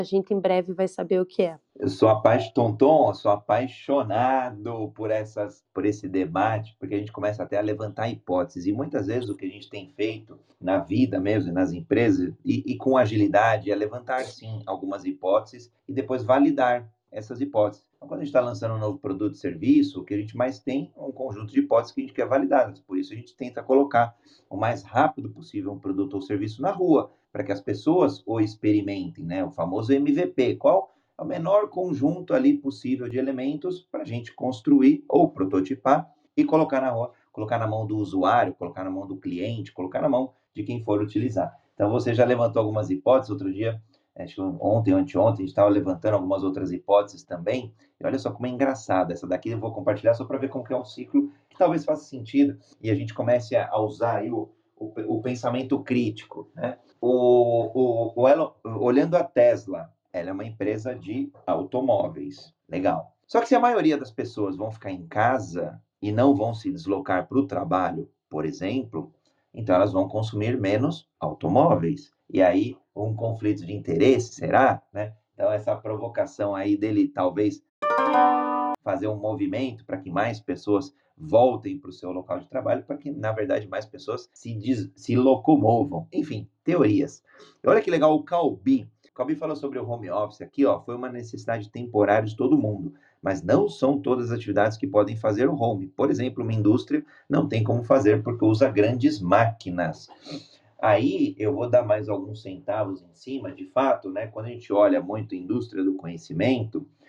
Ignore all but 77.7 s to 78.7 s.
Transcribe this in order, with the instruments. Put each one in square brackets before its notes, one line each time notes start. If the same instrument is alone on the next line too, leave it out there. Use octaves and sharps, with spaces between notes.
[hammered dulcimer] D5
A#4
C4
D4
B3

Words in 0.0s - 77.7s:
gente em breve vai saber o que é. Eu sou apaixonado, sou apaixonado por essas, por esse debate, porque a gente começa até a levantar hipóteses e muitas vezes o que a gente tem feito na vida mesmo, nas empresas e, e com agilidade é levantar sim algumas hipóteses e depois validar essas hipóteses. Então, quando a gente está lançando um novo produto e serviço, o que a gente mais tem é um conjunto de hipóteses que a gente quer validar. Por isso, a gente tenta colocar o mais rápido possível um produto ou serviço na rua, para que as pessoas o experimentem, né? O famoso MVP. Qual é o menor conjunto ali possível de elementos para a gente construir ou prototipar e colocar na colocar na mão do usuário, colocar na mão do cliente, colocar na mão de quem for utilizar. Então, você já levantou algumas hipóteses. Outro dia, acho que ontem ou anteontem, a gente estava levantando algumas outras hipóteses também. E olha só como é engraçado. Essa daqui eu vou compartilhar só para ver como que é um ciclo que talvez faça sentido e a gente comece a usar aí o, o, o pensamento crítico. Né? O, o, o Elon, olhando a Tesla, ela é uma empresa de automóveis. Legal. Só que se a maioria das pessoas vão ficar em casa e não vão se deslocar para o trabalho, por exemplo, então elas vão consumir menos automóveis. E aí, um conflito de interesse, será? Né? Então, essa provocação aí dele talvez